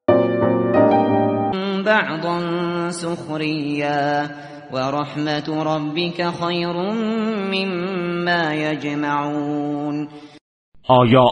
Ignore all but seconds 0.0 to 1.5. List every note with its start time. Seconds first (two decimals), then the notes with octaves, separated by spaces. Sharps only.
0.08 A#2 F#3 C4 D5
0.41 A#2 F#3 C4
0.74 A2 G3 A#3 D4 D#5
0.91 G5
1.08 A2 G3 A#3 D4